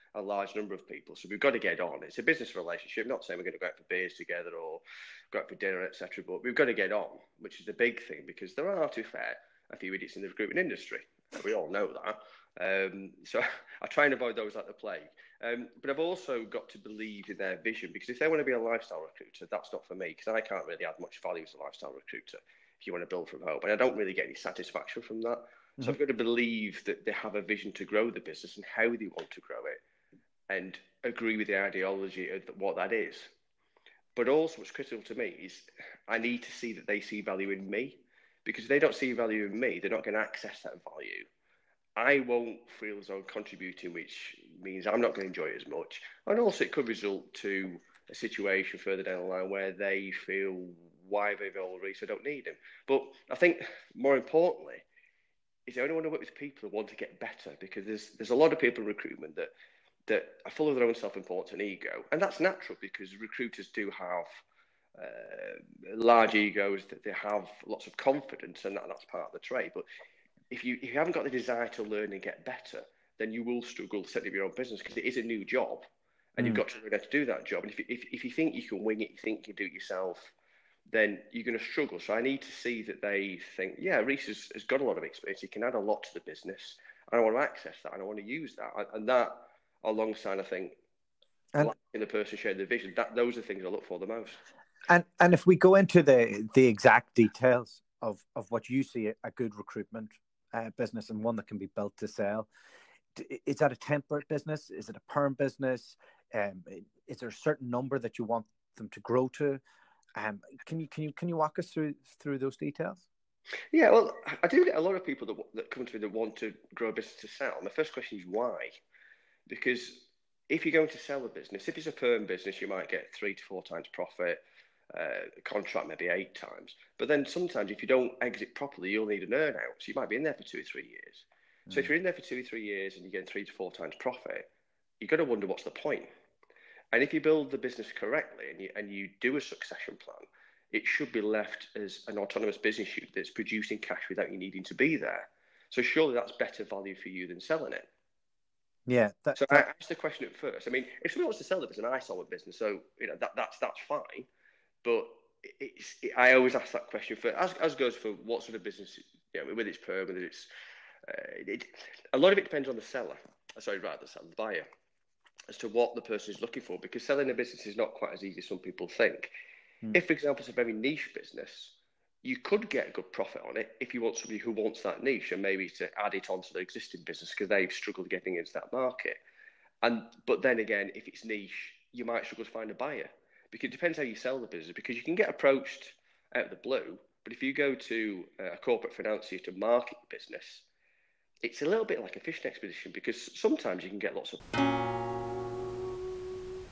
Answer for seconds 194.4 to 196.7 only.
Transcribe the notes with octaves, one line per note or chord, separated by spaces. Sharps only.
A#2 C#4 F#4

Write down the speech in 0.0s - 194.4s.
a large number of people. So we've got to get on. It's a business relationship. Not saying we're going to go out for beers together or go out for dinner, etc. But we've got to get on, which is a big thing because there are, to fair, a few idiots in the recruitment industry. We all know that. Um, so I try and avoid those like the plague. Um, but I've also got to believe in their vision because if they want to be a lifestyle recruiter, that's not for me because I can't really add much value as a lifestyle recruiter if you want to build from home. And I don't really get any satisfaction from that. Mm-hmm. So I've got to believe that they have a vision to grow the business and how they want to grow it and agree with the ideology of what that is. But also, what's critical to me is I need to see that they see value in me because if they don't see value in me, they're not going to access that value I won't feel as though I'm contributing, which means I'm not going to enjoy it as much. And also, it could result to a situation further down the line where they feel why they've already so don't need him. But I think more importantly, is I only want to work with people who want to get better because there's there's a lot of people in recruitment that that are full of their own self-importance and ego, and that's natural because recruiters do have uh, large egos that they have lots of confidence, and that, that's part of the trade. But if you if you haven't got the desire to learn and get better, then you will struggle to setting up your own business because it is a new job, and mm. you've got to learn how to do that job. And if, if if you think you can wing it, you think you can do it yourself, then you're going to struggle. So I need to see that they think, yeah, Rhys has, has got a lot of experience. He can add a lot to the business. And I want to access that and I want to use that. And that, alongside, I think, and, in the person sharing the vision, that those are things I look for the most. And and if we go into the the exact details of of what you see a good recruitment uh, business and one that can be built to sell, is that a temperate business? Is it a perm business? Um, is there a certain number that you want them to grow to? Um, can you can you can you walk us through through those details? Yeah, well, I do get a lot of people that that come to me that want to grow a business to sell. And the first question is why? Because if you're going to sell a business, if it's a perm business, you might get three to four times profit. Uh, contract maybe eight times, but then sometimes if you don't exit properly, you'll need an earn out. So you might be in there for two or three years. Mm. So if mm. you're in there for two or three years and you're getting three to four times profit, you've got to wonder what's the point. And if you build the business correctly and you, and you do a succession plan, it should be left as an autonomous business unit that's producing cash without you needing to be there. So surely that's better value for you than selling it. Yeah. That, so that... I asked the question at first. I mean, if somebody wants to sell the business, I sell a business, so you know that that's that's fine. But it's, it, I always ask that question for as as goes for what sort of business, you know, whether it's perm, whether it's uh, it, a lot of it depends on the seller. Sorry, rather the seller, the buyer as to what the person is looking for because selling a business is not quite as easy as some people think. Mm. If, for example, it's a very niche business, you could get a good profit on it if you want somebody who wants that niche and maybe to add it onto their existing business because they've struggled getting into that market. And but then again, if it's niche, you might struggle to find a buyer because it depends how you sell the business. Because you can get approached out of the blue, but if you go to a corporate financier to market the business, it's a little bit like a fishing expedition because sometimes you can get lots of